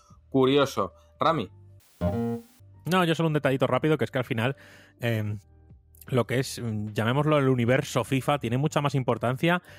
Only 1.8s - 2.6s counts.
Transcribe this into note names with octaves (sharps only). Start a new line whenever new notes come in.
F2
C3
A#2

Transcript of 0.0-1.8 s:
curioso. Rami.